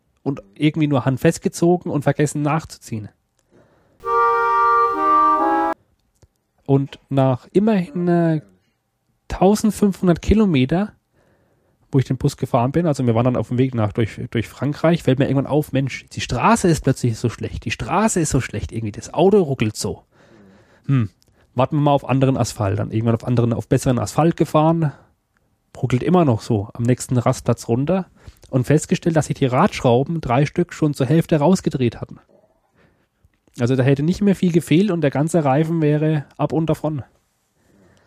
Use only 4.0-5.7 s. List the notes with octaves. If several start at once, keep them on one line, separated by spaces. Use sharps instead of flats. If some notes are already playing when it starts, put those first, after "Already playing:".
G4 A#4
D#4 G4
C#4 E4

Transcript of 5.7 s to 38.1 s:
Und nach immerhin äh, 1500 Kilometer, wo ich den Bus gefahren bin, also wir waren dann auf dem Weg nach durch, durch Frankreich, fällt mir irgendwann auf, Mensch, die Straße ist plötzlich so schlecht, die Straße ist so schlecht, irgendwie das Auto ruckelt so. Hm, warten wir mal auf anderen Asphalt, dann irgendwann auf anderen, auf besseren Asphalt gefahren, ruckelt immer noch so am nächsten Rastplatz runter und festgestellt, dass sich die Radschrauben, drei Stück, schon zur Hälfte rausgedreht hatten. Also da hätte nicht mehr viel gefehlt und der ganze Reifen wäre ab und davon.